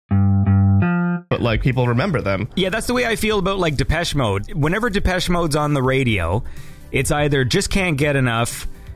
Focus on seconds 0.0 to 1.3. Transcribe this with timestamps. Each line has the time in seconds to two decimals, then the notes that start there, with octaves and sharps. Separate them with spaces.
0.11 G2
0.46 G2
0.82 F3